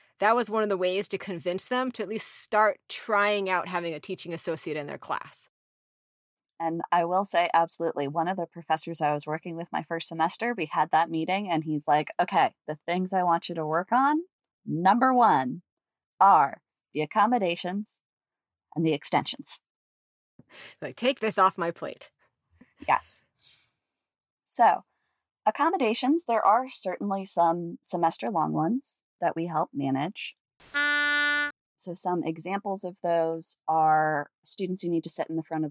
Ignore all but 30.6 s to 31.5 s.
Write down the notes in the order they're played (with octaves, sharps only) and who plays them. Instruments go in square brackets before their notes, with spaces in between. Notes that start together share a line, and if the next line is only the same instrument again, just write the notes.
[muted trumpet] D4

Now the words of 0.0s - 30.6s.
that was one of the ways to convince them to at least start trying out having a teaching associate in their class. And I will say, absolutely, one of the professors I was working with my first semester, we had that meeting, and he's like, okay, the things I want you to work on, number one, are the accommodations and the extensions. Like, take this off my plate. Yes. So, accommodations, there are certainly some semester long ones that we help manage.